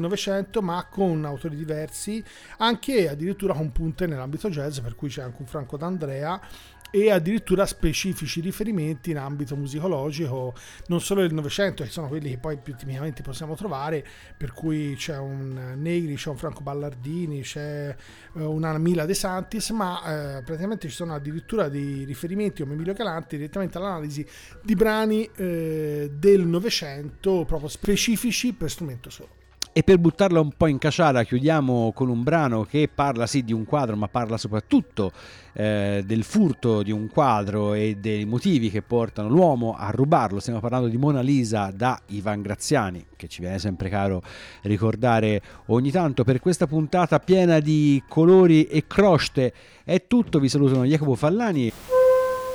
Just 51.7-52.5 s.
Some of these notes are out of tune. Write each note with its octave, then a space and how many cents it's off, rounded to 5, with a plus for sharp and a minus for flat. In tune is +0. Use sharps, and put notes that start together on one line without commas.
C5 -25